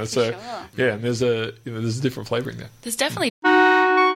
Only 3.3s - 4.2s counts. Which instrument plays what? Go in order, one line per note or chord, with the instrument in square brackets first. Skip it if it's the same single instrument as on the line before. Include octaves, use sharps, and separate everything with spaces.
[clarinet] D#4 [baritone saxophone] F#4
[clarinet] C#6